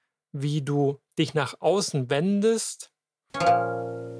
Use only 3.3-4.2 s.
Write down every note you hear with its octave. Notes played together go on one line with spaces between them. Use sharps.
C#4
F3
A#2